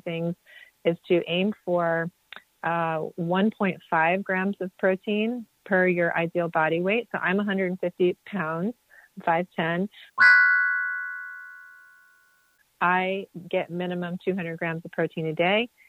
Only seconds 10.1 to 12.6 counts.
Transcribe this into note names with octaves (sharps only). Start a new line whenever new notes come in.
C6 C#6 F6 F#6 G#6 B6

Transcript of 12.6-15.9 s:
I get minimum 200 grams of protein a day.